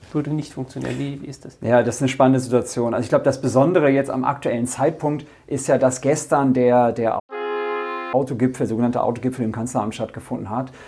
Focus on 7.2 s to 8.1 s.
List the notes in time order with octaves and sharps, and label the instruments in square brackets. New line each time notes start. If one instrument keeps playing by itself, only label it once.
[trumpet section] C4 F4 G#4